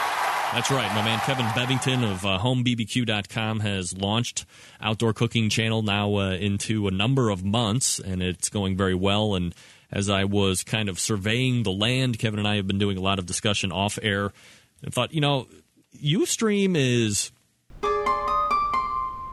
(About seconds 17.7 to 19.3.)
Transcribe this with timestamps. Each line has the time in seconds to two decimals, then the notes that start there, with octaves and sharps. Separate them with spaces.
17.83 G#4 D5 D6
18.06 C6
18.28 D#6
18.51 D6
18.73 C6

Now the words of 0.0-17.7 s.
That's right. My man Kevin Bevington of uh, homebbq.com has launched Outdoor Cooking Channel now uh, into a number of months, and it's going very well. And as I was kind of surveying the land, Kevin and I have been doing a lot of discussion off air and thought, you know, Ustream is